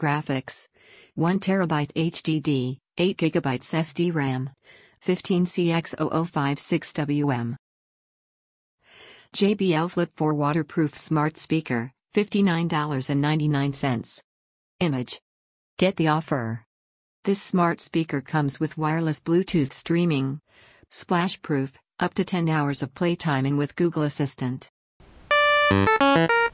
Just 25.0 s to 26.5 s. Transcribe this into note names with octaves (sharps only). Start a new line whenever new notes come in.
D5
G2
A4
C#4
E3
A#4